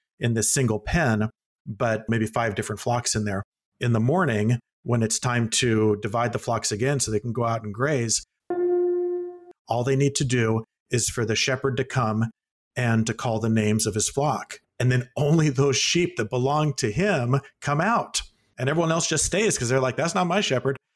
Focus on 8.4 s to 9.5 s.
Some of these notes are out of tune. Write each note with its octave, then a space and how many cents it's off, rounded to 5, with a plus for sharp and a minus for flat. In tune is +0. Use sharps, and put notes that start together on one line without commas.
F4 +25